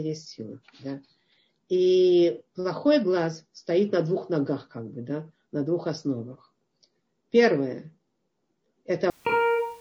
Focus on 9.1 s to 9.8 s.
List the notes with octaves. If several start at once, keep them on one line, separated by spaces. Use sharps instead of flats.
A#4